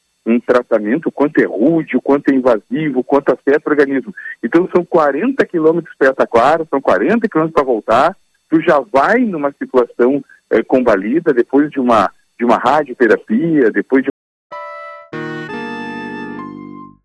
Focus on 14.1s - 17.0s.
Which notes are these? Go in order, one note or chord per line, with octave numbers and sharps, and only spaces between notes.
D5 E5 B5
A#2 D#3 F#4
G1 A#3 G#4 A5
C6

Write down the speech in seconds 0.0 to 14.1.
um tratamento, o quanto é rude, o quanto é invasivo, o quanto afeta o organismo. Então, são 40 quilômetros para Taquara, são 40 quilômetros para voltar, tu já vai numa situação é, combalida, depois de uma, de uma radioterapia, depois de